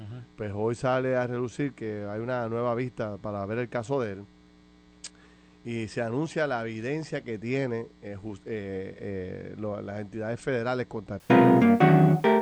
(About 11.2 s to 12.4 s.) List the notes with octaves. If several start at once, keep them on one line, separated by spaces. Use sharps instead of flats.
B1 C3 G#3 F4 A#4 B4
G2 A#3
E2 D#3 F#3 C#4 D4 F#4
A3 G4 A#4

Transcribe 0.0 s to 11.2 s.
Pues hoy sale a relucir que hay una nueva vista para ver el caso de él. Y se anuncia la evidencia que tiene eh, eh, eh, las entidades federales contra el